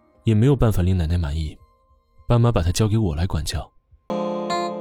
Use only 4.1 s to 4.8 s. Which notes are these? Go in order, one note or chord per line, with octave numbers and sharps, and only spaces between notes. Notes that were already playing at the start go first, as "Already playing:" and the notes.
Already playing: D3 F3 G#3
F4